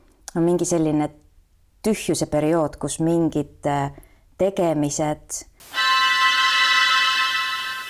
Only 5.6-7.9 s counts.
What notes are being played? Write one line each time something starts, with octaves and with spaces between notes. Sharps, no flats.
C6 E6 F#6 G6 A6 B6